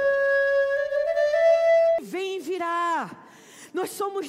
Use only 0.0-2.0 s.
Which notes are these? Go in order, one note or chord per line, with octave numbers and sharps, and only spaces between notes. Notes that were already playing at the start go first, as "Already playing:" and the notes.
Already playing: C#5
D5
C#5
D5
E5
D5
E5